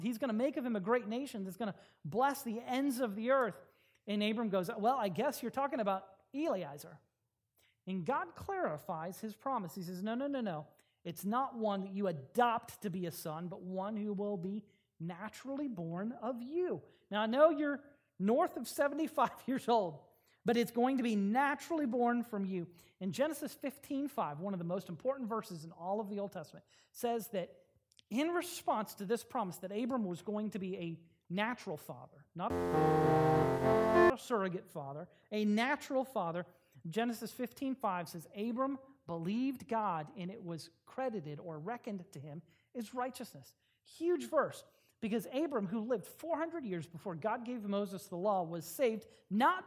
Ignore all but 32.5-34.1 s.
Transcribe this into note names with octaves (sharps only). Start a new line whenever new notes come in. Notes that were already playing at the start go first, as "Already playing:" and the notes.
Already playing: F2
D#3
C3
F2
A3
F4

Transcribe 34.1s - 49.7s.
a surrogate father, a natural father, Genesis 15 5 says, Abram believed God and it was credited or reckoned to him as righteousness. Huge verse because Abram, who lived 400 years before God gave Moses the law, was saved not